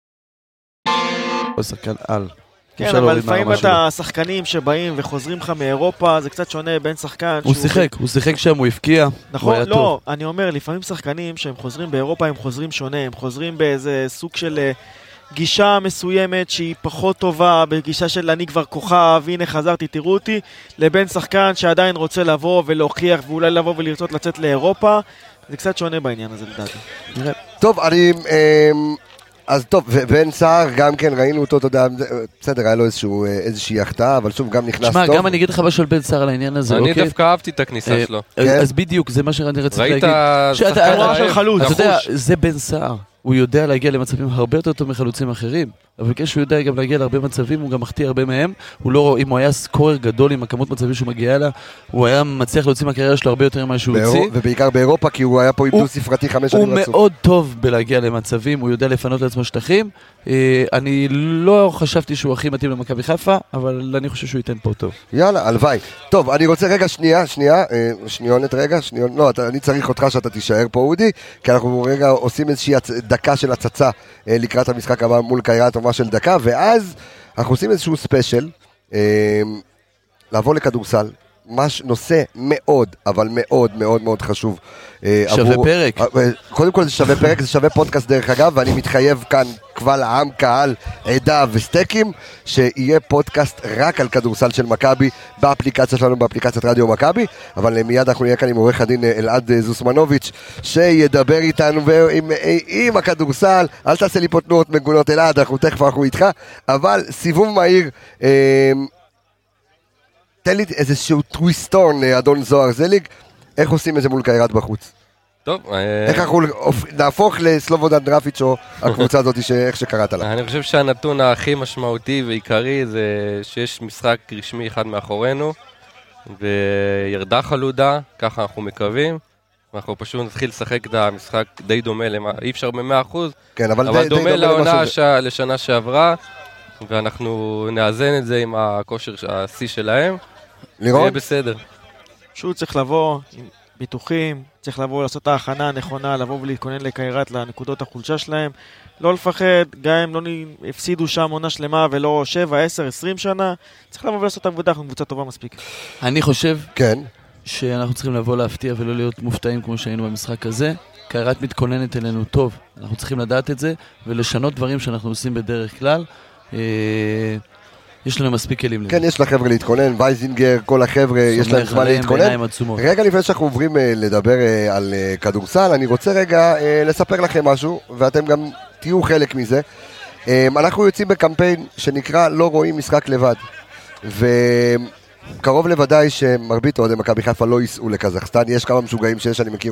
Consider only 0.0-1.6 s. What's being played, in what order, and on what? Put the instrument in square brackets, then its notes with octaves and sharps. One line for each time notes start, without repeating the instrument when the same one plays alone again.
[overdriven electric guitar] F3 [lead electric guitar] A#3 B3 [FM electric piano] A5 C6 D6